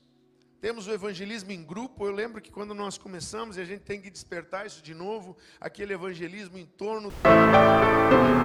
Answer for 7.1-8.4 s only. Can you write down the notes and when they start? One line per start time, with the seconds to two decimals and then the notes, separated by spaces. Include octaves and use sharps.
7.25 A1 A2 E3 A3 C5 E5
7.53 D5 G5
7.82 A4
8.11 E1 E2 C3 C5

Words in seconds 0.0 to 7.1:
Temos o evangelismo em grupo. Eu lembro que quando nós começamos, e a gente tem que despertar isso de novo, aquele evangelismo em torno